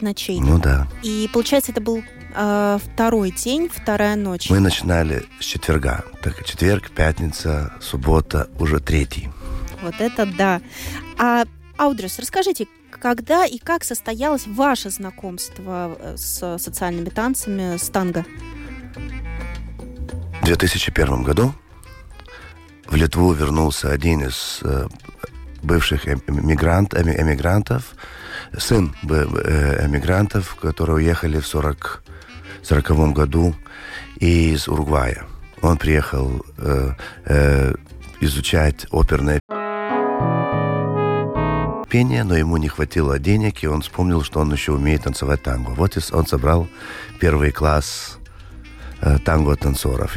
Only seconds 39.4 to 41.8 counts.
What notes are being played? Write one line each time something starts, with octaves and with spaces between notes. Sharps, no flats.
G#3 D#5 E5
C#3 B3 G#4
B2 D3 E3 D5
A2 D#3 D#5
G#4
A#1 D#3 A3 D#4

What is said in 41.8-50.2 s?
пение, но ему не хватило денег, и он вспомнил, что он еще умеет танцевать танго. Вот он собрал первый класс э, танго-танцоров.